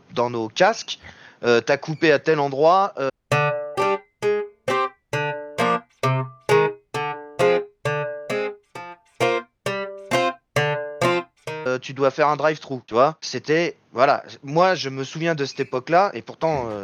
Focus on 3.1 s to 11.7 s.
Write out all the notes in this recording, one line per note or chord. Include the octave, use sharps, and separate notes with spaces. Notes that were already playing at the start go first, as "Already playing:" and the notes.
D3
G3 D4 G4
G#3
C4 G4 C5
D3
F3 A#3 D4
C3
D#3 G#3
D3
F3 G#3 C4
D3
G#3 C4
F3
A#3 F4 C5
G3
C4 F4 C5
D3
F3 C4 F4
D#3